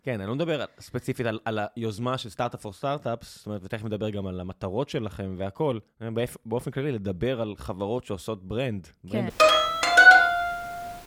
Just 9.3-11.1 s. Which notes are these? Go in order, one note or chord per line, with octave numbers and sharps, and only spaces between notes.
D#5
E5
F5
F#5
F5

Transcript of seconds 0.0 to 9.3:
כן, אני לא מדבר ספציפית על, על היוזמה של Startup for Startup, זאת אומרת, ותכף נדבר גם על המטרות שלכם והכל. באופן כללי, לדבר על חברות שעושות ברנד, brand כן.